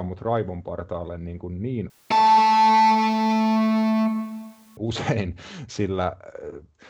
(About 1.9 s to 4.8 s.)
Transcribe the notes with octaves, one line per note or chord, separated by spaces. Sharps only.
A3 A5